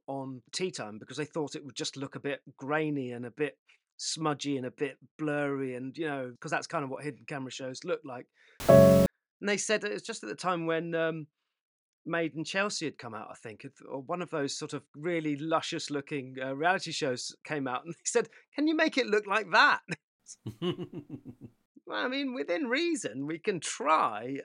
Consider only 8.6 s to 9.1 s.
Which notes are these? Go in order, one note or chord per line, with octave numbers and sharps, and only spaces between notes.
F#2 C#3 G#3 C#5 E5